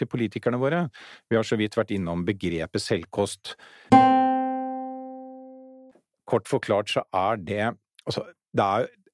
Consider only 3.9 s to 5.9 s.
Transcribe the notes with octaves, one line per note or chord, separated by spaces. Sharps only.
C4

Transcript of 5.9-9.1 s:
Kort forklart så er det altså, det er,